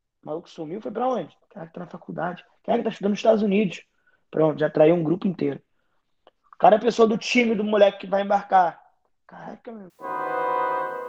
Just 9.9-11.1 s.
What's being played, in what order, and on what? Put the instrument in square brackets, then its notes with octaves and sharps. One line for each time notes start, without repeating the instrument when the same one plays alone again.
[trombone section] A1 D#3 B3 F#4 B4 C5